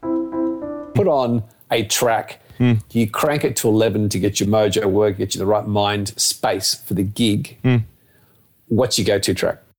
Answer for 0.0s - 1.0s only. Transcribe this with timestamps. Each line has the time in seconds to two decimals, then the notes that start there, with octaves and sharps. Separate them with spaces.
0.03 C4 E4
0.32 C4 E4
0.62 D4